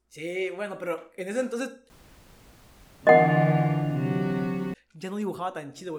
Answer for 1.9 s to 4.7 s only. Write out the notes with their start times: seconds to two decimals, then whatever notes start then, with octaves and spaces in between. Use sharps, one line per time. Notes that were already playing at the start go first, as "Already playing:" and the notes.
3.07 D3 E3 F4 D#5 F#5
3.92 C3 F#3 F#4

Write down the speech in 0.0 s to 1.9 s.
Sí, bueno, pero en ese entonces